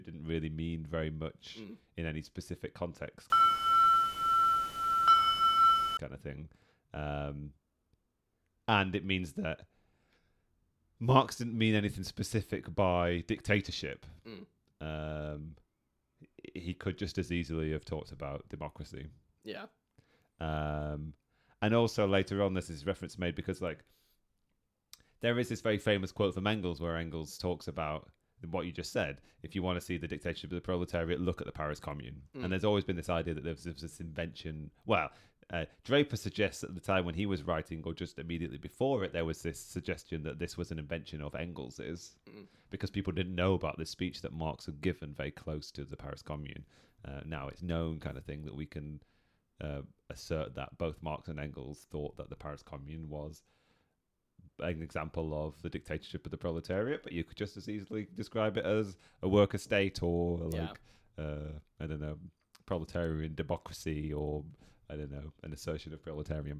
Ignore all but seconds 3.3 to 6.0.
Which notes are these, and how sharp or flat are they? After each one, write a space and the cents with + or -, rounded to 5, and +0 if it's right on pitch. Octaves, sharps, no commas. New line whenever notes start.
E6 +35
E6 +30